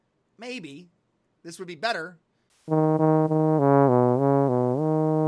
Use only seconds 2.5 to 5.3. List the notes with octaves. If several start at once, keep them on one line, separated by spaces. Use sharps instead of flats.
D#3
D#3
D#3
C#3
B2
C#3
B2
D#3